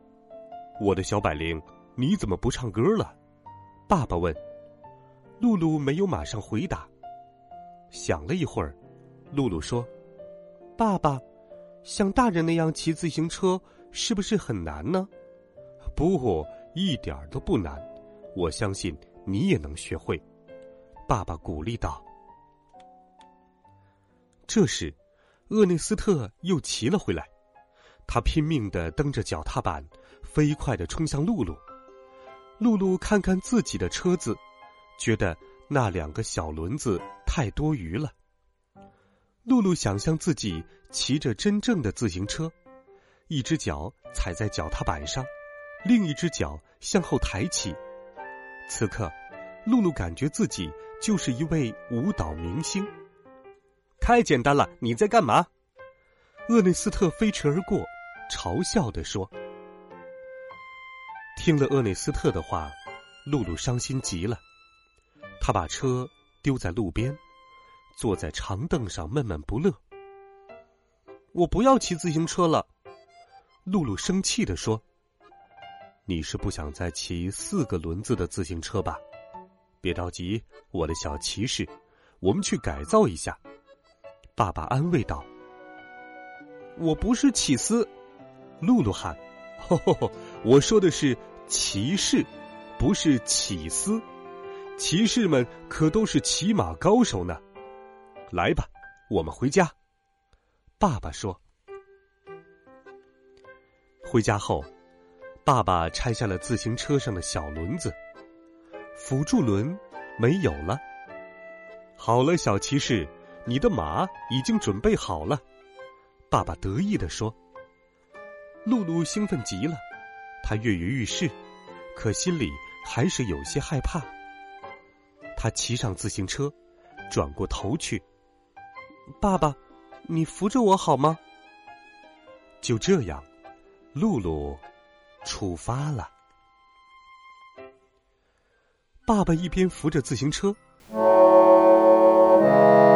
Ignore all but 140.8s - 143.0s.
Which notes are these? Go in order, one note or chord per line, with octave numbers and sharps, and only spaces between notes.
A2 F#3 A3
C#3 E3 G#3